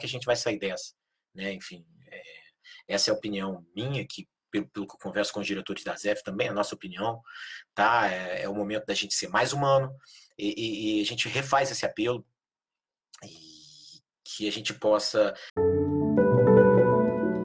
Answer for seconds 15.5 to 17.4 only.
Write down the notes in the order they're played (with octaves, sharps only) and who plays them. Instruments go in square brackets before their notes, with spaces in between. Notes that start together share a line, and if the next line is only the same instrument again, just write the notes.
[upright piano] F#2 A4
D3
D3
A3
G3 B4
B2
B4
G3 A4
B4
B2
F#3 B4
A3
A3
F#3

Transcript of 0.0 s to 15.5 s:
que a gente vai sair dessa. Né? Enfim, é, essa é a opinião minha, que pelo, pelo, que eu converso com os diretores da ZEF também, é a nossa opinião. Tá? É, é o momento da gente ser mais humano e, e, e a gente refaz esse apelo. E que a gente possa,